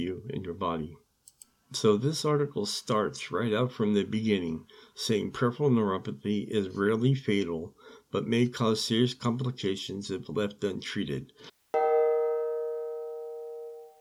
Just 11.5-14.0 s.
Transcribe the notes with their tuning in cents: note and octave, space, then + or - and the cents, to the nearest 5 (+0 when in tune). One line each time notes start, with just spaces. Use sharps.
A#4 +5 D#5 +0 G5 -25